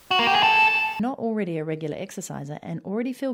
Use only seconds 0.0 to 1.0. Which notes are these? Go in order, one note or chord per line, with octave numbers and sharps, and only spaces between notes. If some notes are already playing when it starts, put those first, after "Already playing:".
F#4
A#3
G4
G#4
A4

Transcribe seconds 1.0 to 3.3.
not already a regular exerciser and already feel